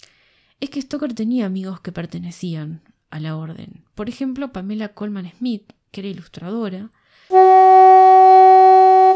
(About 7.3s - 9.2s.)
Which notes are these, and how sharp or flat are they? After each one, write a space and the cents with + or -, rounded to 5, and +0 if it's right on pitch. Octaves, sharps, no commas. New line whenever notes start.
F#4 +30